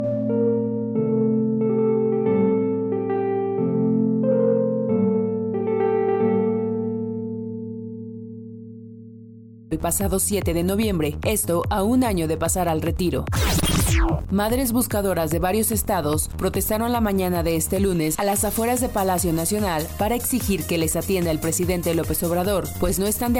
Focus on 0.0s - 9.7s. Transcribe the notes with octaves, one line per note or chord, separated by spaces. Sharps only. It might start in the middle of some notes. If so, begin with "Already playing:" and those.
Already playing: A#2 A3 C4 D5
A#4
C3 D#3 A3 C4 A4
A4
G4
A4
G4
A2 G3 C4 A4
G4
G4
C3 F3 A3 C4 A4
C5
A#4
C5
A2 G3 A#3 A4
G4
A4
G4
G4
A2 G3 A#3 A4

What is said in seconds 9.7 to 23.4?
el pasado 7 de noviembre, esto a un año de pasar al retiro. Madres buscadoras de varios estados protestaron la mañana de este lunes a las afueras de Palacio Nacional para exigir que les atienda el presidente López Obrador, pues no están de